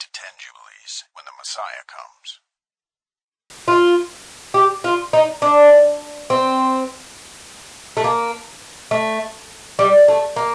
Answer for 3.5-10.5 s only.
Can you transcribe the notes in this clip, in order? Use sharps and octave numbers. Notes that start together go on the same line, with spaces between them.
F4
G4
F4
D#4
D4
C4
A3
A#3
A3
G3
A3
A#3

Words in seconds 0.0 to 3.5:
to 10 Jubilees when the Messiah comes.